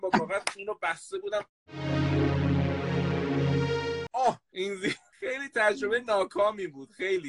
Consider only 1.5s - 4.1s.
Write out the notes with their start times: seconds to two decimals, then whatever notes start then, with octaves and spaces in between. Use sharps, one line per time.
1.66 F2 C#3 D#4
2.77 A#4
3.33 A#4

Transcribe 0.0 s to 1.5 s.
با کاغذ اینو بسته بودم.